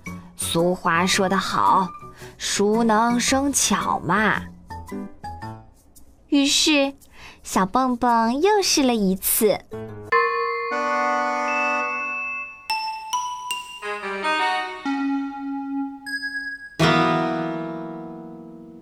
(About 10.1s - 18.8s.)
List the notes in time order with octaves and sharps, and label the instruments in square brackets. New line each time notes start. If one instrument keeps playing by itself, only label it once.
[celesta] A#4 C6 A6 [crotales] C#6 C7
[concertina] B3 D4 F#5
[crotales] E7
[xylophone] A5
B5
F7
[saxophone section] G#3
G3
D#4
F#4
[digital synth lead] C#4
G#6
[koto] E3 F#3 A#3 B3